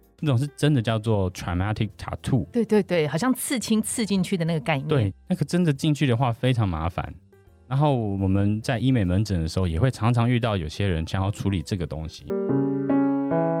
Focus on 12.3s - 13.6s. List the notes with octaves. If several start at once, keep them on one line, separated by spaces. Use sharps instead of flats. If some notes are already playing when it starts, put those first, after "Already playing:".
Already playing: G3 A#3
C#3
C#4
E3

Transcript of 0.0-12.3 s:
那种是真的叫做 traumatic tattoo，对对对，好像刺青刺进去的那个概念。对，那个真的进去的话非常麻烦。然后我们在医美门诊的时候，也会常常遇到有些人想要处理这个东西。